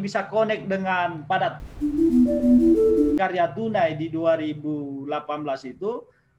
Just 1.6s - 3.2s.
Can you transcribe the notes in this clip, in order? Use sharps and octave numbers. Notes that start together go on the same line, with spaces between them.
D4
E4
B3
D5
B3
E4
A4
D4